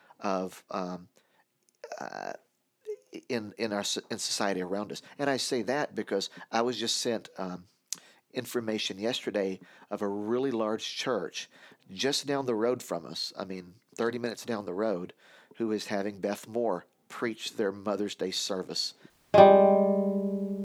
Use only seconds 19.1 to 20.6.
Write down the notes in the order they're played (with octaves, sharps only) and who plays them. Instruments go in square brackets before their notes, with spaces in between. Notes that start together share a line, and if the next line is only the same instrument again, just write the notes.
[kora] G3 G#3